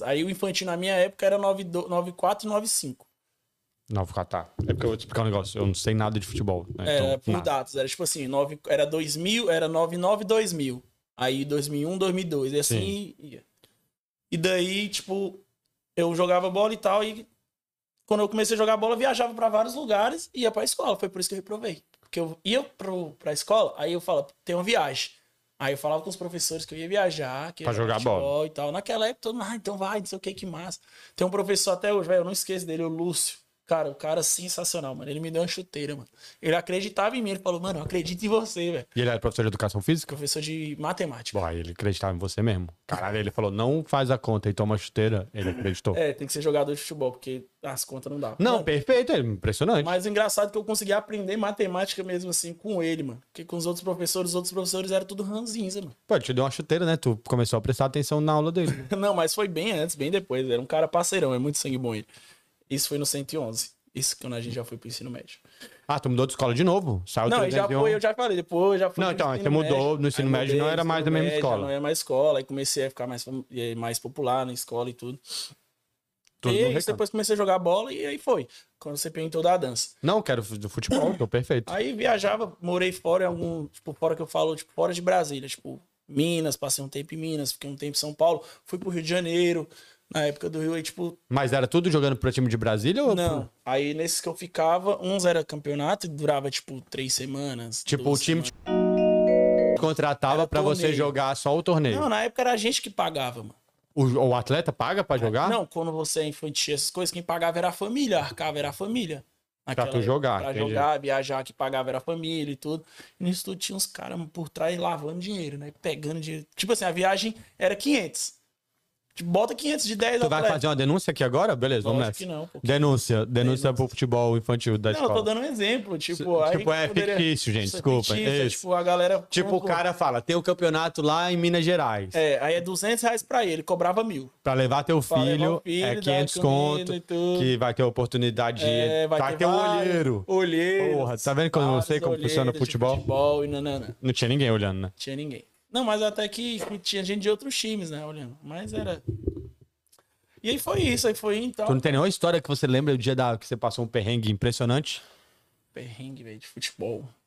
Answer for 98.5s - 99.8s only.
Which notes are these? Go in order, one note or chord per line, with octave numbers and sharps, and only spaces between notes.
F#3 A#3 D#4 F#4 D#5 F5
D#5 F5
B4 C#5
A#4 C5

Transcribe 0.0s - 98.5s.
Aí o infantil na minha época era 92 94 e 95. Não, vou catar. É porque eu vou te explicar um negócio. Eu não sei nada de futebol. Né? Era Então, por nada. datas. Era tipo assim, 9, era 2000, era 99 e 2000. Aí 2001, 2002. E assim ia. E daí, tipo, eu jogava bola e tal. E quando eu comecei a jogar bola, viajava pra vários lugares e ia pra escola. Foi por isso que eu reprovei. Porque eu ia pro, pra escola, aí eu falava, tem uma viagem. Aí eu falava com os professores que eu ia viajar, que Pra ia jogar futebol e tal. Naquela época, todo mundo, ah, então vai, não sei o que, que massa. Tem um professor até hoje, velho, eu não esqueço dele, o Lúcio. Cara, o cara sensacional, mano. Ele me deu uma chuteira, mano. Ele acreditava em mim, ele falou, mano, eu acredito em você, velho. E ele era professor de educação física? Professor de matemática. Bom, aí ele acreditava em você mesmo. Caralho, ele falou, não faz a conta e toma chuteira. Ele acreditou. É, tem que ser jogador de futebol, porque as contas não dá. Não, Mano, perfeito, é impressionante. Mas o engraçado é que eu consegui aprender matemática mesmo assim com ele, mano. Porque com os outros professores, os outros professores eram tudo ranzinza, mano. Pô, te deu uma chuteira, né? Tu começou a prestar atenção na aula dele. Não, mas foi bem antes, bem depois. Era um cara parceirão, é muito sangue bom ele. Isso foi no 111. Isso quando a gente já foi pro ensino médio. Ah, tu mudou de escola de novo? Saiu Não, do já 301. foi, eu já falei, depois já fui Não, então, você mudou, médio. no ensino médio não era mais da mesma médio, escola. Não era mais escola, aí comecei a ficar mais, mais popular na escola e tudo. Tudo e recanto. depois comecei a jogar bola e aí foi. Quando você perguntou da dança. Não, quero do futebol, tô perfeito. Aí viajava, morei fora em algum, tipo, fora que eu falo, tipo, fora de Brasília, tipo, Minas, passei um tempo em Minas, fiquei um tempo em São Paulo, fui pro Rio de Janeiro, na época do Rio, aí, tipo, Mas era tudo jogando pro time de Brasília ou não. Aí nesses que eu ficava, uns era campeonato e durava, tipo, três semanas. Tipo, o time te semanas.